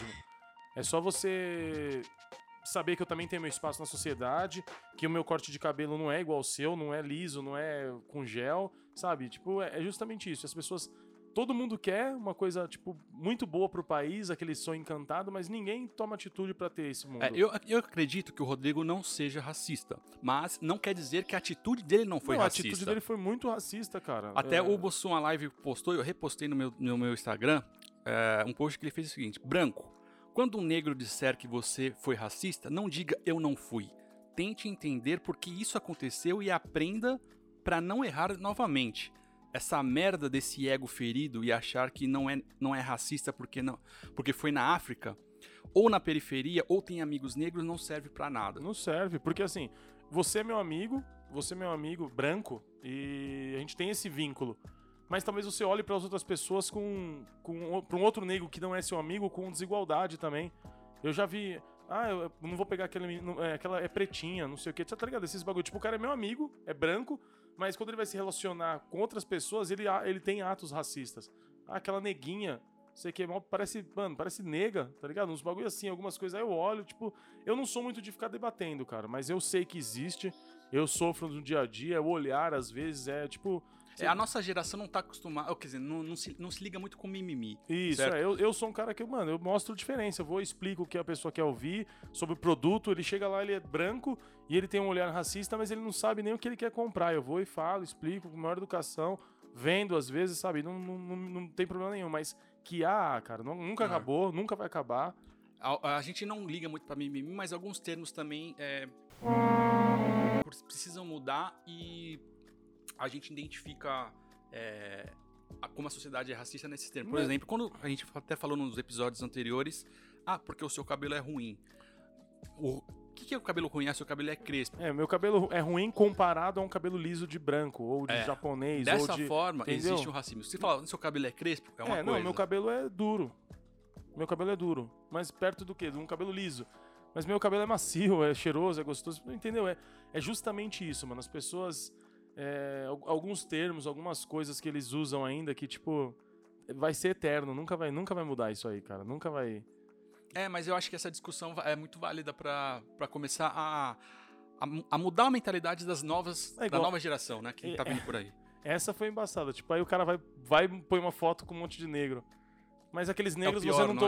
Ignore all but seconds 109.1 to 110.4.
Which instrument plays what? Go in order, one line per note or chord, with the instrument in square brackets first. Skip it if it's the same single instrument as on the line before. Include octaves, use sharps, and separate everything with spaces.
[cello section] B2 G#3 C#4 [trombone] A#3
[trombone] A3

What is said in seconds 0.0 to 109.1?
mano. É só você saber que eu também tenho meu espaço na sociedade, que o meu corte de cabelo não é igual ao seu, não é liso, não é com gel, sabe? Tipo, é é justamente isso. As pessoas todo mundo quer uma coisa, tipo, muito boa pro país, aquele sonho encantado, mas ninguém toma atitude pra ter esse mundo. É, eu, eu acredito que o Rodrigo não seja racista, mas não quer dizer que a atitude dele não foi Não, racista. A atitude dele foi muito racista, cara. Até É, o Bossum a Live postou, eu repostei no meu, no meu Instagram, é, um post que ele fez o seguinte: Branco, quando um negro disser que você foi racista, não diga eu não fui. Tente entender por que isso aconteceu e aprenda pra não errar novamente. Essa merda desse ego ferido e achar que não é, não é racista porque, não, porque foi na África, ou na periferia, ou tem amigos negros, não serve pra nada. Não serve, porque assim, você é meu amigo, você é meu amigo branco, e a gente tem esse vínculo. Mas talvez você olhe para as outras pessoas com, com para um outro negro que não é seu amigo com desigualdade também. Eu já vi, ah, eu não vou pegar aquele é, aquela é pretinha, não sei o que, tá ligado? Esses bagulho, tipo, o cara é meu amigo, é branco, mas quando ele vai se relacionar com outras pessoas, ele, ele tem atos racistas. Ah, aquela neguinha, sei que é mal, parece, mano, parece nega, tá ligado? Uns bagulho assim, algumas coisas aí eu olho, tipo, eu não sou muito de ficar debatendo, cara, mas eu sei que existe, eu sofro no dia a dia, o olhar às vezes é tipo. É, a nossa geração não tá acostumada, quer dizer, não, não, se, não se liga muito com mimimi. Isso, certo? é, eu, eu sou um cara que, mano, eu mostro diferença, eu vou explico o que a pessoa quer ouvir sobre o produto, ele chega lá, ele é branco e ele tem um olhar racista, mas ele não sabe nem o que ele quer comprar. Eu vou e falo, explico com maior educação, vendo às vezes, sabe, não, não, não, não tem problema nenhum, mas que ah, cara, não- nunca Ah. acabou, nunca vai acabar. A, a gente não liga muito pra mimimi, mas alguns termos também é,